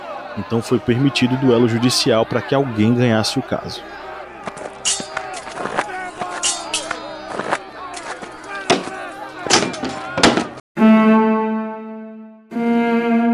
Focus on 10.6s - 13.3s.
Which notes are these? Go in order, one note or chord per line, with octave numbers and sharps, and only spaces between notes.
A3
A#3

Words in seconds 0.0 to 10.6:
Então foi permitido o duelo judicial para que alguém ganhasse o caso.